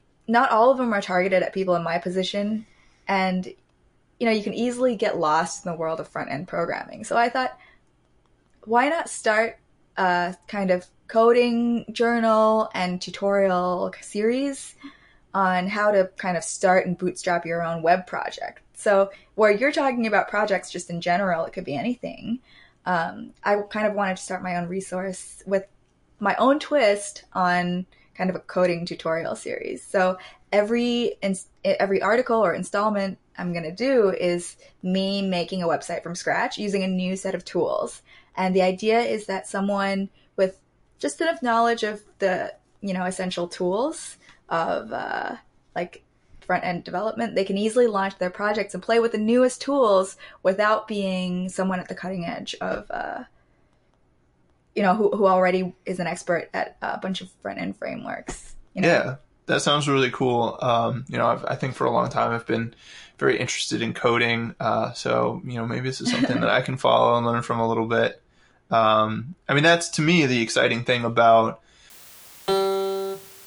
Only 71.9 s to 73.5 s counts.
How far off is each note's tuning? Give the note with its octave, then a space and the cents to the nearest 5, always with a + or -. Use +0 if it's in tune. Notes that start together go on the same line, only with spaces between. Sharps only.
G3 -20